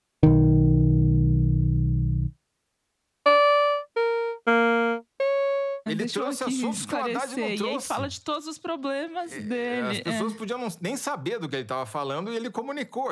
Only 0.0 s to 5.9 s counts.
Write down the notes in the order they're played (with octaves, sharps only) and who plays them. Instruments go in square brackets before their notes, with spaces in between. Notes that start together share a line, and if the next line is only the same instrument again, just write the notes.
[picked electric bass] B1 D#3
[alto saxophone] D5
A#4
A#3
C#5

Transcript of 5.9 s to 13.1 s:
Ele Deixa trouxe assuntos que o Haddad não trouxe. E aí fala de todos os problemas é, dele. As pessoas é. podiam não, nem saber do que ele estava falando e ele comunicou.